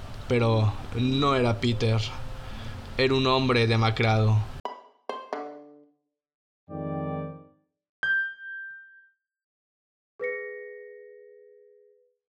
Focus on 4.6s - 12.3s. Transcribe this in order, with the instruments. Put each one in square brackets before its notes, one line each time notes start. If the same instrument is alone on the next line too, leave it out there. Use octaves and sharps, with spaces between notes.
[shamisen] B5
C5
D3
[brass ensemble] F2 G#2 D#3 D5 G5
[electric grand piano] G6
[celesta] G#4 B4 A#6 C#7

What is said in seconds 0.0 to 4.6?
pero no era Peter. Era un hombre demacrado,